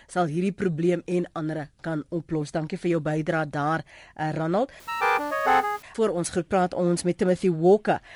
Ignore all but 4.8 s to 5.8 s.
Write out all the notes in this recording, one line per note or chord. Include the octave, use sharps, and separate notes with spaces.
A#5 E6
G#4 A#4 B4 G5 A5 D6
D4
C#5 D#5
C4 G#4 A4 F#5
G#4